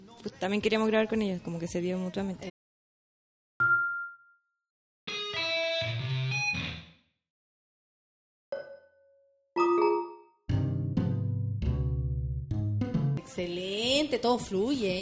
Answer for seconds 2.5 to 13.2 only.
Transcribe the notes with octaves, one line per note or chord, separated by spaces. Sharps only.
F6
G#4
E5 B5
A#2
C3
G#5
B1 E2
C#5
F4 A#5 D6 D#6
G#4 A#5
G2 C3 D#3
G#2 C3 F3 B3
C#2 B2
G#2
B3
C#3 E3 A3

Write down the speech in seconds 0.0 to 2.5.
pues, también queríamos grabar con ellos, como que se dio mutuamente.